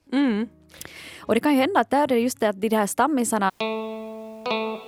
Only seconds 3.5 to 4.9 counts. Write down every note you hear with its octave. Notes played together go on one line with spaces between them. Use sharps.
A3
B3
A3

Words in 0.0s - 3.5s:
Mm. Och det kan ju hända att där är det just det att de här stammisarna,